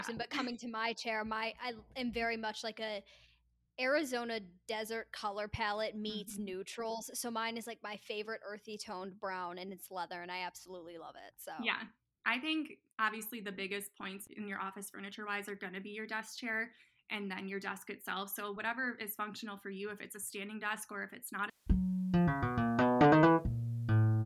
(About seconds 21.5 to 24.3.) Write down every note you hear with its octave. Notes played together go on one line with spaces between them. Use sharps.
F#3
F3
C#3
B2
A#2
B2
D3
D#3
E3
A#2
A2